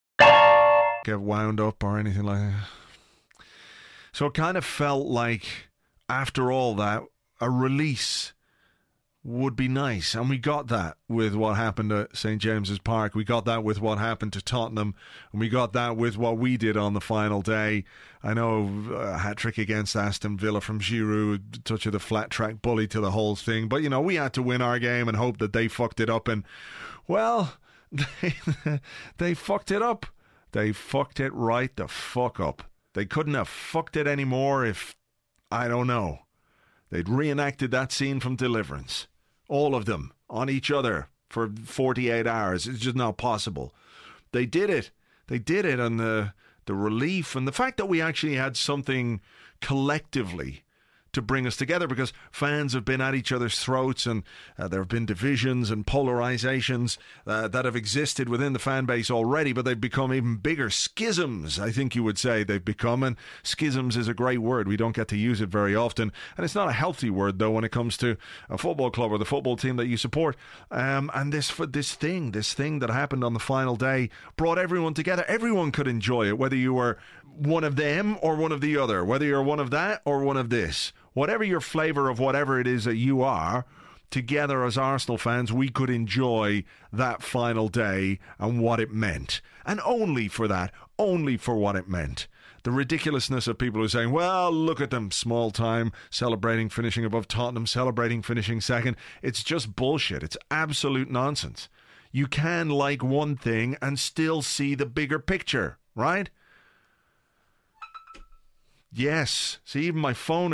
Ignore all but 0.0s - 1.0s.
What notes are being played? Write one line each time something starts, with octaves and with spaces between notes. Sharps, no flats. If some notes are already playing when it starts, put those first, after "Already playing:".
D5 F5 A5 A#5 C#6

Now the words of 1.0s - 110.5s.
get wound up or anything like that. So it kind of felt like, after all that, a release would be nice. And we got that with what happened at St. James's Park. We got that with what happened to Tottenham. And we got that with what we did on the final day. I know uh, a hat trick against Aston Villa from Giroud, touch of the flat track bully to the whole thing. But, you know, we had to win our game and hope that they fucked it up. And, well, they, they fucked it up. They fucked it right the fuck up. They couldn't have fucked it anymore if, I don't know, they'd reenacted that scene from Deliverance. All of them on each other for 48 hours. It's just not possible. They did it. They did it, and the the relief and the fact that we actually had something collectively to bring us together because fans have been at each other's throats and uh, there have been divisions and polarizations uh, that have existed within the fan base already, but they've become even bigger schisms, I think you would say they've become. And schisms is a great word. We don't get to use it very often. And it's not a healthy word, though, when it comes to a football club or the football team that you support. Um, and this, this thing, this thing that happened on the final day brought everyone together. Everyone could enjoy it, whether you were one of them or one of the other, whether you're one of that or one of this whatever your flavour of whatever it is that you are, together as Arsenal fans, we could enjoy that final day and what it meant. And only for that, only for what it meant. The ridiculousness of people who are saying, well, look at them, small time, celebrating finishing above Tottenham, celebrating finishing second. It's just bullshit. It's absolute nonsense. You can like one thing and still see the bigger picture, right? Yes. See, even my phone